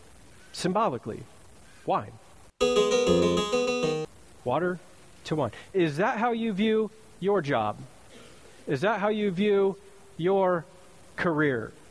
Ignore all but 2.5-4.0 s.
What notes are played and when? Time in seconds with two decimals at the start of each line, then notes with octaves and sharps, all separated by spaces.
2.61 B3 G#4
2.76 G#3 G#4
2.91 B3 A#4
3.07 F2 G#4
3.22 G#3
3.37 G#3 G#4
3.53 B3
3.67 B3
3.83 D#3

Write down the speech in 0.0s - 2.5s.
symbolically. Wine.